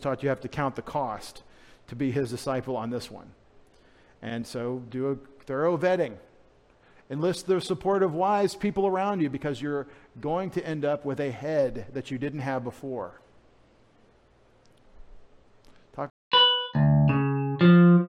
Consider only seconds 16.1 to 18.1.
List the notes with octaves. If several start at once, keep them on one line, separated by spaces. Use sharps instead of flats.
B4
D2
C#3
F3